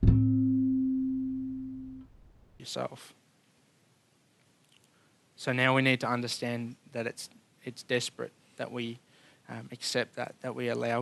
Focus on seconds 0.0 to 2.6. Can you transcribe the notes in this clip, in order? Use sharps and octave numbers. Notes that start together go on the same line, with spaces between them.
A2 C4